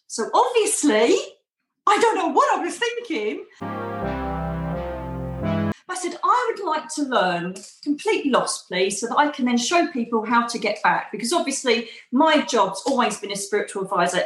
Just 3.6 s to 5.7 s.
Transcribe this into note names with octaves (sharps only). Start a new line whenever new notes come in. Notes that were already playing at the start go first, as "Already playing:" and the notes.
Already playing: G#2 F3 A#3 C#4 G4
C2 C3 E3 G3 C4
C2 C3 F3
G2 E3 G#3 E4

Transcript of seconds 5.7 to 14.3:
But I said, I would like to learn complete loss, please, so that I can then show people how to get back. Because obviously, my job's always been a spiritual advisor.